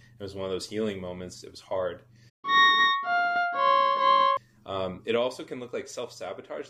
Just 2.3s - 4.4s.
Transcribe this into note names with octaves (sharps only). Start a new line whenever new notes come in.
C#6 A#6
F5
C#5 C6
C#5 C6